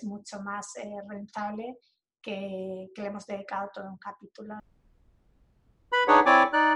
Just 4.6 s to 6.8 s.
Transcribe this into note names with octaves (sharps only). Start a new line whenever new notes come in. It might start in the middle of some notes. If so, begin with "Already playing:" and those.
B4 B5
D4 D#4 G#4 B4 C#5 F#5
C4 E4 C#5 D5 G#5 D6
D#4 D5 F#6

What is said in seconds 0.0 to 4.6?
mucho más eh, rentable que, le hemos dedicado todo un capítulo